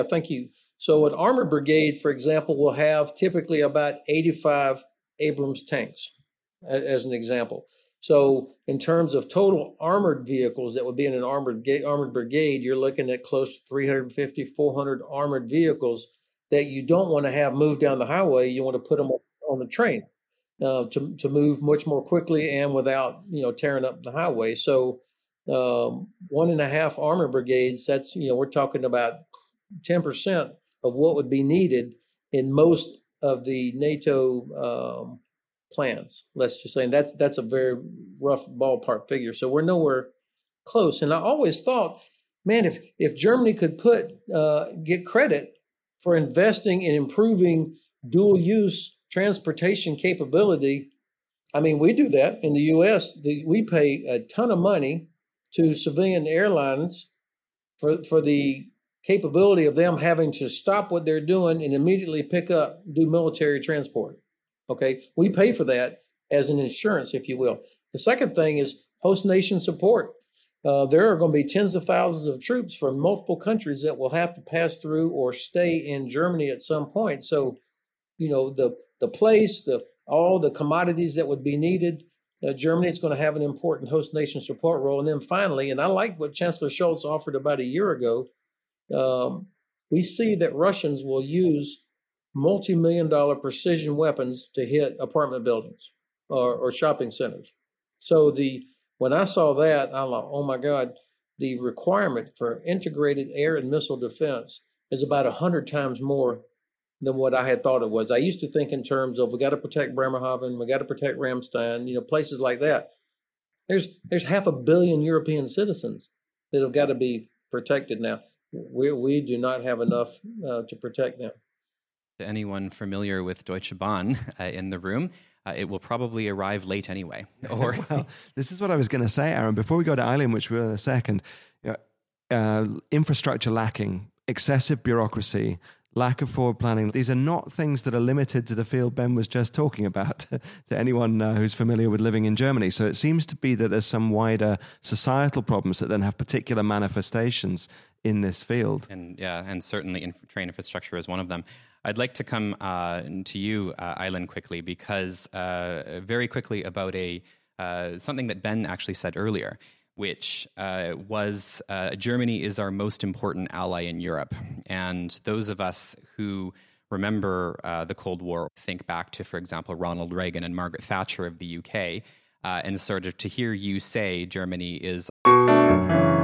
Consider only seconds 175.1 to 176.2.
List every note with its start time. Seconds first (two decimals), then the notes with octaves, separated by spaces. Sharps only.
175.25 B2 C#6
175.48 A3 D4
175.68 F#2
175.89 C#3 E3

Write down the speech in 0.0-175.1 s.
thank you. So an armored brigade, for example, will have typically about 85 Abrams tanks, as an example. So, in terms of total armored vehicles that would be in an armored armored brigade, you're looking at close to 350, 400 armored vehicles that you don't want to have move down the highway. You want to put them on the train uh, to to move much more quickly and without you know tearing up the highway. So um, one and a half armor brigades. That's you know we're talking about ten percent of what would be needed in most of the NATO um, plans. Let's just say and that's that's a very rough ballpark figure. So we're nowhere close. And I always thought, man, if if Germany could put uh, get credit for investing in improving dual use transportation capability. I mean, we do that in the U.S. We pay a ton of money to civilian airlines for for the capability of them having to stop what they're doing and immediately pick up do military transport. Okay, we pay for that as an insurance, if you will. The second thing is host nation support. Uh, there are going to be tens of thousands of troops from multiple countries that will have to pass through or stay in Germany at some point. So, you know, the the place, the all the commodities that would be needed, uh, Germany is going to have an important host nation support role. And then finally, and I like what Chancellor Scholz offered about a year ago, um, we see that Russians will use multi-million dollar precision weapons to hit apartment buildings or, or shopping centers. So the when I saw that, I thought, oh my God, the requirement for integrated air and missile defense is about 100 times more than what I had thought it was. I used to think in terms of we got to protect Bremerhaven, we got to protect Ramstein, you know, places like that. There's there's half a billion European citizens that have got to be protected now. We we do not have enough uh, to protect them. To anyone familiar with Deutsche Bahn uh, in the room, uh, it will probably arrive late anyway. Or well, this is what I was going to say, Aaron. Before we go to Aylin, which we'll in a second, uh, infrastructure lacking, excessive bureaucracy, lack of forward planning. These are not things that are limited to the field Ben was just talking about to anyone uh, who's familiar with living in Germany. So it seems to be that there's some wider societal problems that then have particular manifestations in this field. And yeah, and certainly in, train infrastructure is one of them. I'd like to come uh, to you, uh, Aylin, quickly because uh, very quickly about a uh, something that Ben actually said earlier which uh, was uh, Germany is our most important ally in Europe. And those of us who remember uh, the Cold War think back to, for example, Ronald Reagan and Margaret Thatcher of the UK. Uh, and sort of to hear you say Germany is